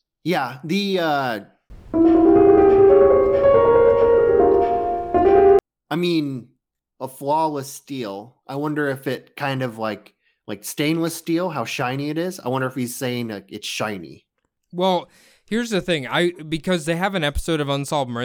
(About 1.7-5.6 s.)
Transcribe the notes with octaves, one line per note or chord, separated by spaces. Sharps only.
E4
F4
F4
G4
G#4
G4
G4
G4
G#4
C#5
C#5
C5
C#5
C#5
A#4
A#4
C5
C#5
A#4
G#4
G4
F4
F4
G4
G#4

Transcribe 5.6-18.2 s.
I mean a flawless steel. I wonder if it kind of like like stainless steel, how shiny it is. I wonder if he's saying like it's shiny. Well, here's the thing. I because they have an episode of Unsolved